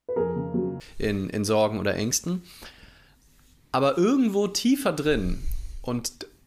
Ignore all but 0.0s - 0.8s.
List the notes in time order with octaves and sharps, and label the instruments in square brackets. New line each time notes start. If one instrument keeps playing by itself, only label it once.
[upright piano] B4
[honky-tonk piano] F2 [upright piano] G#4 A#4
[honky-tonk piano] C#3
F#3